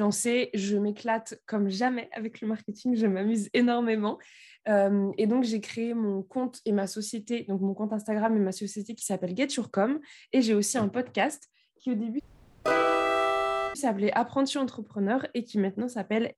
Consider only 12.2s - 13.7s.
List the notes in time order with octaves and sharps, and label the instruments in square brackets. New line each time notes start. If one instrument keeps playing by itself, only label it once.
[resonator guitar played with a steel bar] E4 B4 D#5 [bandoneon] G4 E5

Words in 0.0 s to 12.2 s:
lancée, je m'éclate comme jamais avec le marketing, je m'amuse énormément. et donc, j'ai créé mon compte et ma société, donc mon compte Instagram et ma société qui s'appelle Get Your Com. Et j'ai aussi un podcast qui au début